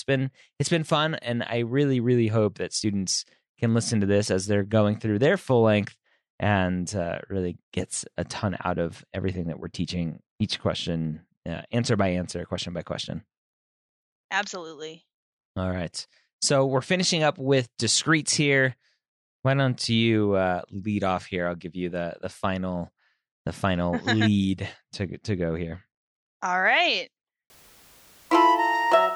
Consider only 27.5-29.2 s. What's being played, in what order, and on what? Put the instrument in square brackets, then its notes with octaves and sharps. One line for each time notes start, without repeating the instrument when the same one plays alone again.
[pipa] E4 F4 A4 [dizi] B5
[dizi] A#5
[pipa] F#3 E5